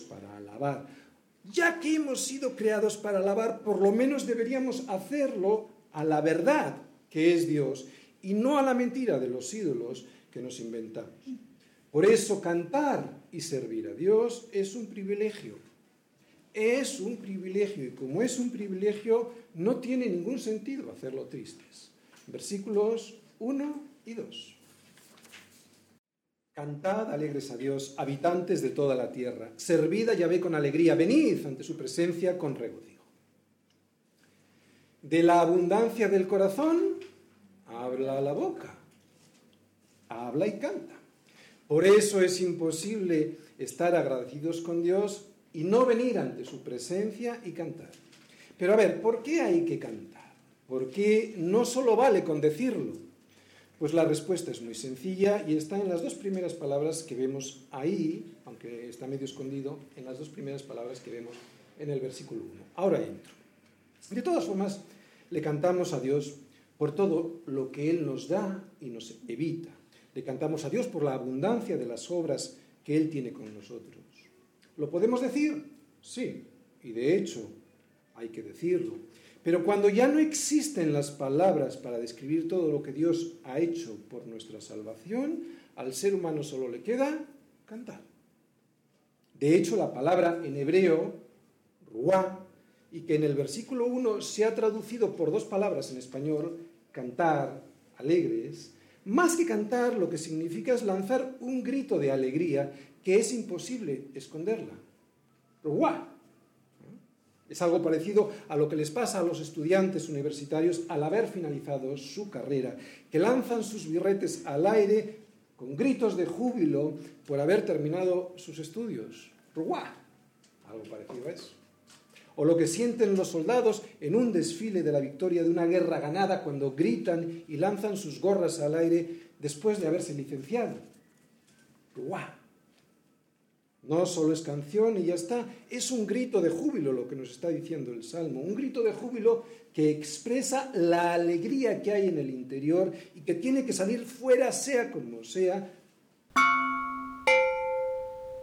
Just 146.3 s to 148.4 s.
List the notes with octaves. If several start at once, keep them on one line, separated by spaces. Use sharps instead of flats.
C4 C#6 E6 F6 C#7
C5 A5 C7 D7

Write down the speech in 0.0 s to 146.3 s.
para alabar. Ya que hemos sido creados para alabar, por lo menos deberíamos hacerlo a la verdad que es Dios y no a la mentira de los ídolos que nos inventamos. Por eso cantar y servir a Dios es un privilegio. Es un privilegio y como es un privilegio no tiene ningún sentido hacerlo tristes. Versículos 1 y 2. Cantad alegres a Dios, habitantes de toda la tierra. Servid a Yahvé con alegría. Venid ante su presencia con regocijo. De la abundancia del corazón habla la boca. Habla y canta. Por eso es imposible estar agradecidos con Dios y no venir ante su presencia y cantar. Pero a ver, ¿por qué hay que cantar? ¿Por qué no solo vale con decirlo? Pues la respuesta es muy sencilla y está en las dos primeras palabras que vemos ahí, aunque está medio escondido, en las dos primeras palabras que vemos en el versículo 1. Ahora entro. De todas formas, le cantamos a Dios por todo lo que Él nos da y nos evita. Le cantamos a Dios por la abundancia de las obras que Él tiene con nosotros. ¿Lo podemos decir? Sí, y de hecho hay que decirlo. Pero cuando ya no existen las palabras para describir todo lo que Dios ha hecho por nuestra salvación, al ser humano solo le queda cantar. De hecho, la palabra en hebreo, ruá, y que en el versículo 1 se ha traducido por dos palabras en español, cantar, alegres, más que cantar, lo que significa es lanzar un grito de alegría que es imposible esconderla. ¡Guau! Es algo parecido a lo que les pasa a los estudiantes universitarios al haber finalizado su carrera, que lanzan sus birretes al aire con gritos de júbilo por haber terminado sus estudios. ¡Guau! Algo parecido a eso o lo que sienten los soldados en un desfile de la victoria de una guerra ganada cuando gritan y lanzan sus gorras al aire después de haberse licenciado. ¡Guau! No solo es canción y ya está, es un grito de júbilo lo que nos está diciendo el Salmo, un grito de júbilo que expresa la alegría que hay en el interior y que tiene que salir fuera sea como sea,